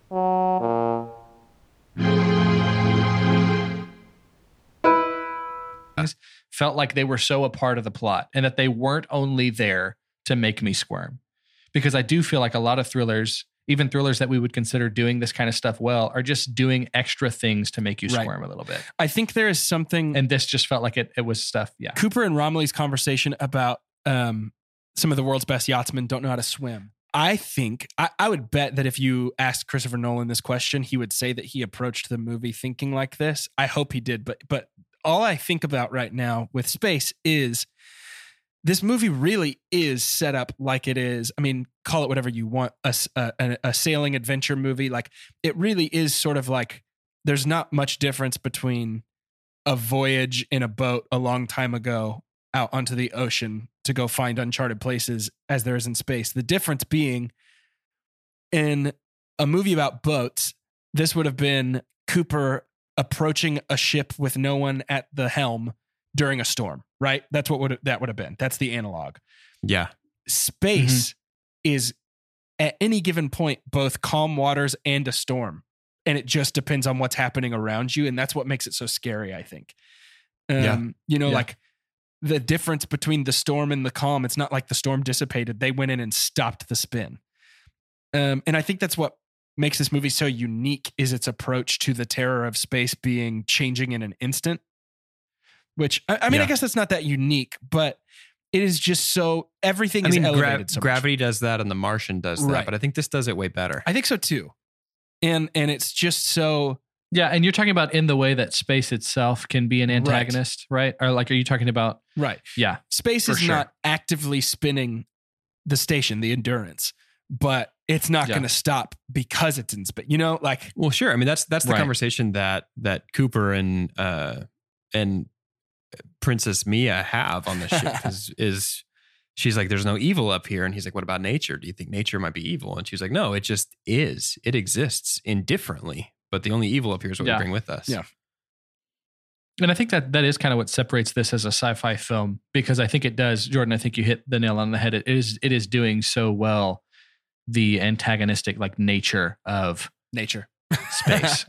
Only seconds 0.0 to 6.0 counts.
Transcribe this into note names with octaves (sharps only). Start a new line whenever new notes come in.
F#3
A#2
F2 A2 F3 G#4 G5 C6
E4 B4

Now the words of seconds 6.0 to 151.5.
things felt like they were so a part of the plot and that they weren't only there to make me squirm. Because I do feel like a lot of thrillers, even thrillers that we would consider doing this kind of stuff well, are just doing extra things to make you Right. squirm a little bit. I think there is something And this just felt like it it was stuff, yeah. Cooper and Romilly's conversation about um, some of the world's best yachtsmen don't know how to swim. I think I, I would bet that if you asked Christopher Nolan this question, he would say that he approached the movie thinking like this. I hope he did, but but all I think about right now with space is this movie really is set up like it is. I mean, call it whatever you want—a sailing adventure movie. Like it really is sort of like there's not much difference between a voyage in a boat a long time ago out onto the ocean to go find uncharted places as there is in space. The difference being in a movie about boats, this would have been Cooper approaching a ship with no one at the helm during a storm, right? That's what would that would have been. That's the analog. yeah Space is at any given point both calm waters and a storm. And it just depends on what's happening around you. And that's what makes it so scary, I think. Um, Yeah. You know, Yeah. like the difference between the storm and the calm, it's not like the storm dissipated. They went in and stopped the spin. Um, and I think that's what makes this movie so unique is its approach to the terror of space being changing in an instant. Which I, I mean, I guess that's not that unique, but it is just so everything I is mean, gra- elevated. so much. gravity does that, and The Martian does that, Right. but I think this does it way better. I think so too, and and it's just so Yeah, and you're talking about in the way that space itself can be an antagonist, right? Or like, are you talking about? right. Yeah, Space is sure. not actively spinning the station, the endurance, but it's not Yeah. going to stop because it's in space. You know, like Well, sure. I mean, that's that's the Right. conversation that that Cooper and uh and Princess Mia have on the ship is is she's like, "There's no evil up here," and he's like, "What about nature? Do you think nature might be evil?" And she's like, "No, it just is. It exists indifferently, but the only evil up here is what Yeah. we bring with us." Yeah. and I think that that is kind of what separates this as a sci-fi film because I think it does, Jordan. I think you hit the nail on the head. It is it is doing so well the antagonistic like nature of nature. space.